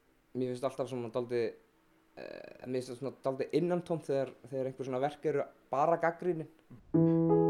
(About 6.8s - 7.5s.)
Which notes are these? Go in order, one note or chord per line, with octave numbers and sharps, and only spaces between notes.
E3
G#4